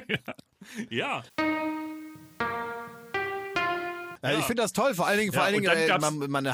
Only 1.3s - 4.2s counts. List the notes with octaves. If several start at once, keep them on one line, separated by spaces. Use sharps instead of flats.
D#4
A#3
G4
F4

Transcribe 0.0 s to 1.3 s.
ja.